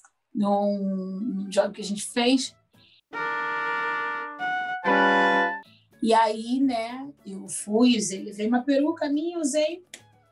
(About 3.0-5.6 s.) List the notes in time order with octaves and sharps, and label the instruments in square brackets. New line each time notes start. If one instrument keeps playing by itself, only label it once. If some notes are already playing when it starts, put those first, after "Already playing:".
[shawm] D4 [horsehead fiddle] A#4
[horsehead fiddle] F#5
[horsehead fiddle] G3 C#4 [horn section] F4 B4 [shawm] A5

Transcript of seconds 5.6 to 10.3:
E aí, né, eu fui, usei, levei uma peruca minha, usei.